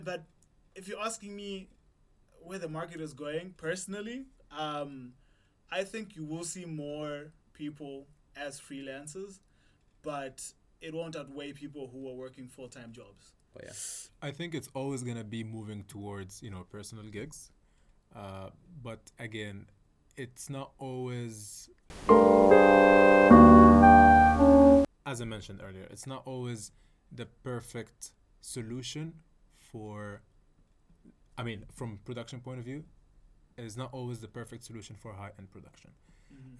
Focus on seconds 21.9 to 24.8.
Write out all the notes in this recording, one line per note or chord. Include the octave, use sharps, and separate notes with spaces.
G2 A3 A#4 C6
G#4 C5
D#2 F#4
G5
C#4 D4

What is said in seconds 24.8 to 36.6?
as I mentioned earlier, it's not always the perfect solution for. I mean, from production point of view, is not always the perfect solution for high end production, Mhm.